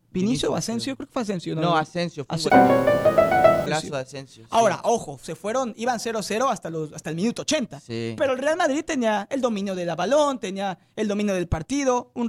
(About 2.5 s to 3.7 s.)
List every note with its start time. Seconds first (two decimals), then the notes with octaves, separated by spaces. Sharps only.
2.52 B2 G3 C4 F#5
2.70 C#5
2.87 D5
3.05 D#5
3.18 E5
3.31 F#5
3.44 E5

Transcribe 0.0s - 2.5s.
Vinicio o Asensio, creo. que fue Asensio. No, Asensio, fue un Asensio.